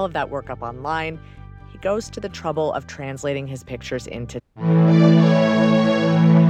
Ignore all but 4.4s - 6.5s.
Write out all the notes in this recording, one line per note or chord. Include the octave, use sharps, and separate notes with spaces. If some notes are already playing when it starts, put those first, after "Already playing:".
A2 E3
D5
C#5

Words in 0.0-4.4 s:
of that work up online, he goes to the trouble of translating his pictures into